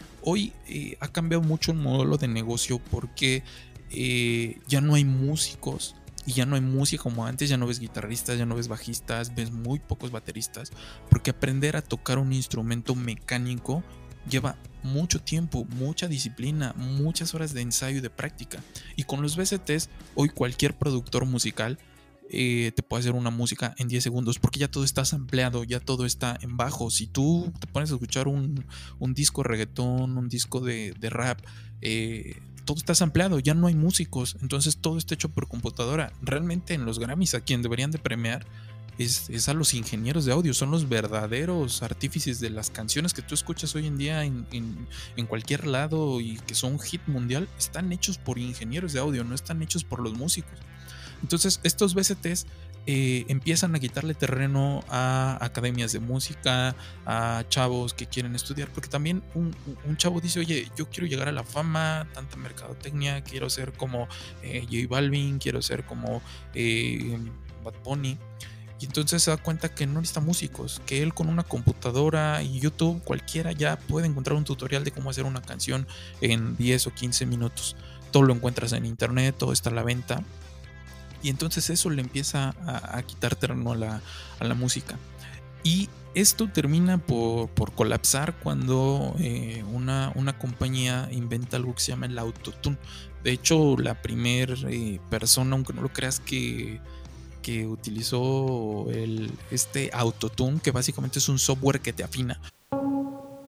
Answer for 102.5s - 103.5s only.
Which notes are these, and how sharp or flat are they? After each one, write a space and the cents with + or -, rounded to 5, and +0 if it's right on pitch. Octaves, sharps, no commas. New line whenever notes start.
C#4 -10